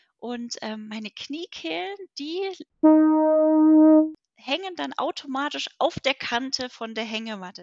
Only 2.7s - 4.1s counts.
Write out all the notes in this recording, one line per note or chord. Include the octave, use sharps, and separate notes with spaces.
D#4